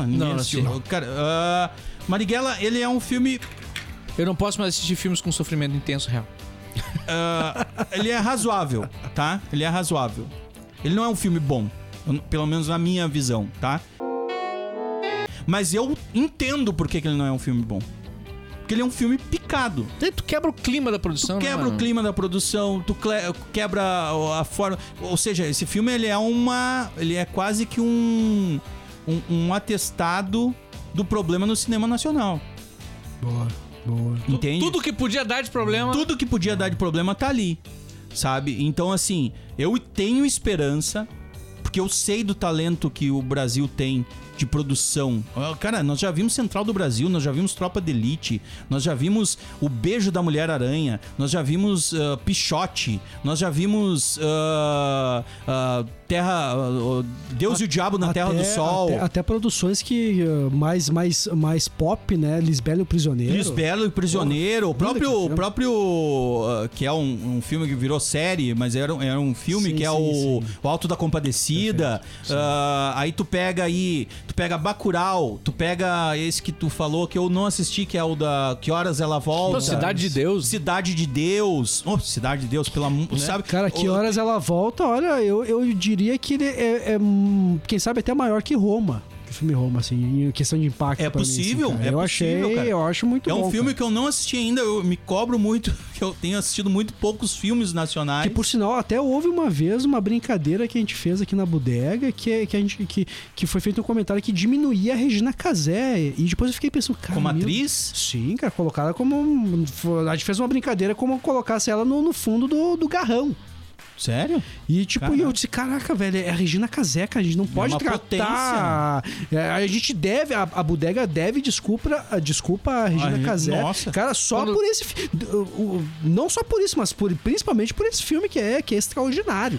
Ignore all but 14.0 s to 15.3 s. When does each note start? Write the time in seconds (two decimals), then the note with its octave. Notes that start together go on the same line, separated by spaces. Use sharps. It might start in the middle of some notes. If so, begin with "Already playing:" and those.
Already playing: C4 F4 A#4
14.29 G#3 F#4
14.68 B3 E4 A4
15.03 G4
15.08 A#2 G#4